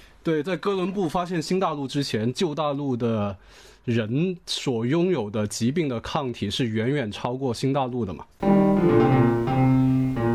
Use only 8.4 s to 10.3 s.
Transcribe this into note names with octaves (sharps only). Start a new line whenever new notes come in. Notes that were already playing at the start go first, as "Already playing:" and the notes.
D#3 G3
D3 F3
A#2 D3
C3
A#2
C3
A#2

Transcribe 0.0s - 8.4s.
对在哥伦布发现新大陆之前，旧大陆的人所拥有的疾病的抗体是远远超过新大陆的嘛。